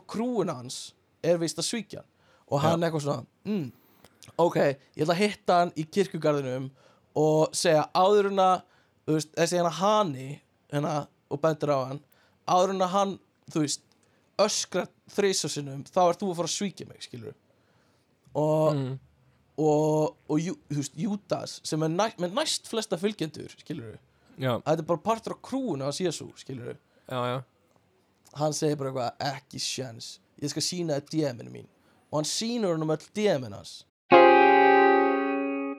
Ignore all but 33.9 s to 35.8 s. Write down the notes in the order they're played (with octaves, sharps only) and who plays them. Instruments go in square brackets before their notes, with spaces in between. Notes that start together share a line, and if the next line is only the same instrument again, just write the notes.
[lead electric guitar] C#4 G#4 [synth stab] F4 C5 [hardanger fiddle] G4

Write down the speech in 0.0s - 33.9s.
krúin hans er vist að svíkja hann. Og hann eitthvað svona mm, ok, ég ætla að hitta hann í kirkjugarðinum og segja áður en að þú veist, þessi hérna hani hérna, og bendur á hann áður en að hann, þú veist öskra þrísa sinnum, þá ert þú að fara að svíkja mig, skilur og, mm. og, og Jú- þú veist, Júdas sem er næ, með næst flesta fylgjendur, skilur þetta er bara partur af krúinu hans Jésu, skilur já, já. Hann segir bara eitthvað ekki sjans ég skal sína þér DM-inu mín. Og hann sýnur hann um öll DM-in hans